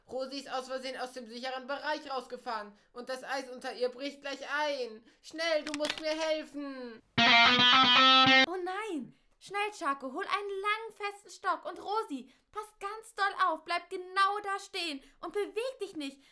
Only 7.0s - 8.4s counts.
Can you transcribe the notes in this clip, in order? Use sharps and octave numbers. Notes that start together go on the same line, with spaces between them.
A#3
B3
A#3
B3
B3
C4
B3
C4
C4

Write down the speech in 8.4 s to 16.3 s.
Oh nein! Schnell, Schako, hol einen langen, festen Stock. Und Rosi, pass ganz doll auf, bleib genau da stehen und beweg dich nicht.